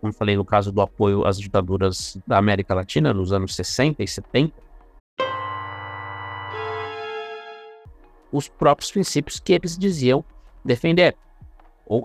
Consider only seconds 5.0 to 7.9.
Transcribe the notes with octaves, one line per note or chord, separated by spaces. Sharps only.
G2 A#2 C5 B5
A4 F5 G#5